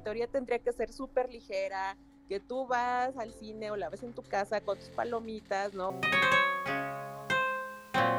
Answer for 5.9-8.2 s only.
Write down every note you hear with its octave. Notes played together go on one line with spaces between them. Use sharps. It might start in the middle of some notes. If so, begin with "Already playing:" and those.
Already playing: C3 F#3
D#5
C#5
C5
C#5
C#3 G#3 C#4
C5
A#2 F#3 C4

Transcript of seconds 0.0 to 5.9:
teoría tendría que ser súper ligera, que tú vas al cine o la ves en tu casa con tus palomitas, ¿no?